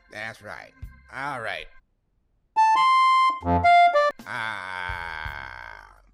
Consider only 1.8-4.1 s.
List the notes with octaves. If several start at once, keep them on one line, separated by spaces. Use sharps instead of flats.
A5
C6
F2
F5
D5